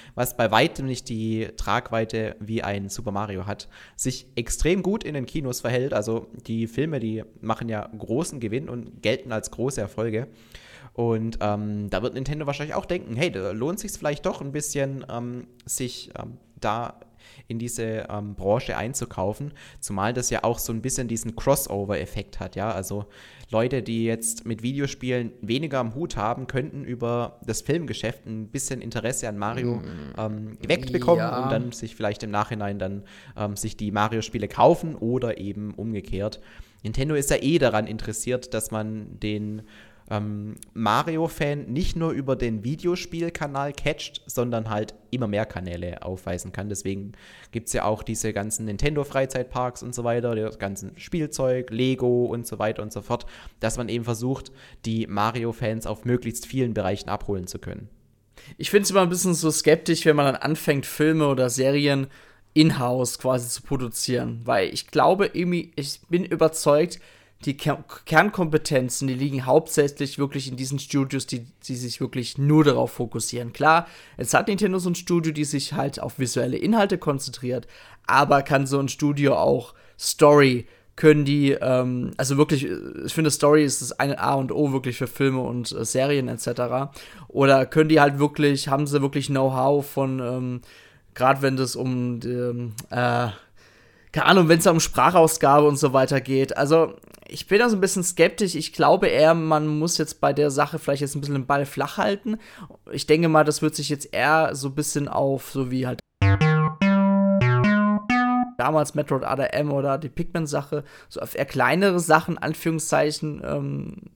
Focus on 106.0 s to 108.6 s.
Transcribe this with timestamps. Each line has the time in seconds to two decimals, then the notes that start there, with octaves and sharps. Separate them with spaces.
106.22 G2
106.41 D#3
106.82 G3
107.41 B2
107.64 G#3
108.10 B3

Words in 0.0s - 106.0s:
was bei weitem nicht die Tragweite wie ein Super Mario hat, sich extrem gut in den Kinos verhält. Also die Filme, die machen ja großen Gewinn und gelten als große Erfolge. Und ähm, da wird Nintendo wahrscheinlich auch denken, hey, da lohnt sich vielleicht doch ein bisschen, ähm, sich ähm, da in diese ähm, Branche einzukaufen, zumal das ja auch so ein bisschen diesen Crossover-Effekt hat, ja, also Leute, die jetzt mit Videospielen weniger am Hut haben, könnten über das Filmgeschäft ein bisschen Interesse an Mario mm. ähm, geweckt bekommen ja. und dann sich vielleicht im Nachhinein dann ähm, sich die Mario-Spiele kaufen oder eben umgekehrt. Nintendo ist ja eh daran interessiert, dass man den ähm, Mario-Fan nicht nur über den Videospielkanal catcht, sondern halt immer mehr Kanäle aufweisen kann. Deswegen gibt es ja auch diese ganzen Nintendo-Freizeitparks und so weiter, das ganze Spielzeug, Lego und so weiter und so fort, dass man eben versucht, die Mario-Fans auf möglichst vielen Bereichen abholen zu können. Ich finde es immer ein bisschen so skeptisch, wenn man dann anfängt, Filme oder Serien in-house quasi zu produzieren, weil ich glaube irgendwie, ich bin überzeugt, die Ker Kernkompetenzen, die liegen hauptsächlich wirklich in diesen Studios, die, die sich wirklich nur darauf fokussieren. Klar, jetzt hat Nintendo so ein Studio, die sich halt auf visuelle Inhalte konzentriert, aber kann so ein Studio auch Story, können die, ähm, also wirklich, ich finde, Story ist das eine A und O wirklich für Filme und äh, Serien etc. Oder können die halt wirklich, haben sie wirklich Know-how von, ähm, gerade wenn es um, ähm, äh, keine Ahnung, wenn es um Sprachausgabe und so weiter geht. Also ich bin da so ein bisschen skeptisch. Ich glaube eher, man muss jetzt bei der Sache vielleicht jetzt ein bisschen den Ball flach halten. Ich denke mal, das wird sich jetzt eher so ein bisschen auf, so wie halt